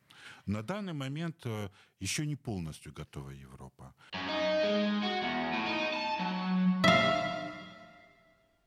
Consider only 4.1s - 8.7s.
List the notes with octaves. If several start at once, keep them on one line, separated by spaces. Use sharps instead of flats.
F#2
D#4
G#3
F#4
E2
A2
D#4
A5
F#3
E5 F5